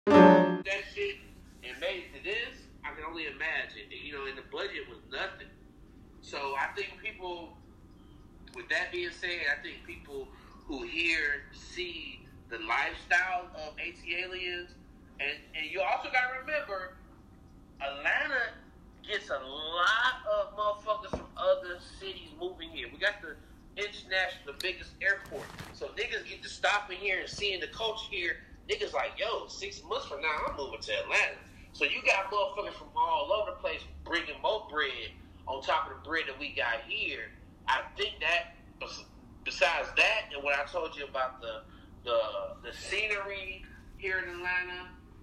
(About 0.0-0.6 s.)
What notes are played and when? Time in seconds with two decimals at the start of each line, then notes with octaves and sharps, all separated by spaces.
0.07 G#3
0.10 D4
0.14 F#3
0.18 F3